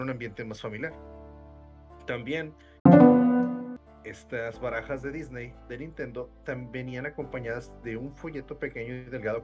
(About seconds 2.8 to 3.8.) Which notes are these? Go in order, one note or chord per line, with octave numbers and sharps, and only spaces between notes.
F3
D4
B3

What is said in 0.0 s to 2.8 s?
un ambiente más familiar. También